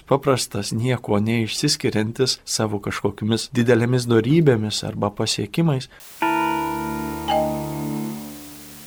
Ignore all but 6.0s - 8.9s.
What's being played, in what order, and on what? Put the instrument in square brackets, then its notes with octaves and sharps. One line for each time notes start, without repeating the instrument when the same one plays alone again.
[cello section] D2 [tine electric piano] E4 A5 [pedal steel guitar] A#4 B4
[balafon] D#5 G5 G#5